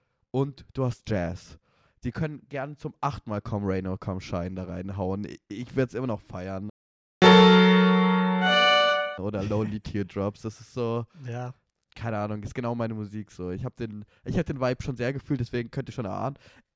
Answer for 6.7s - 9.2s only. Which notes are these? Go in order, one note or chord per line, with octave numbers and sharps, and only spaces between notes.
F#3 A4 A#4
D5 F#5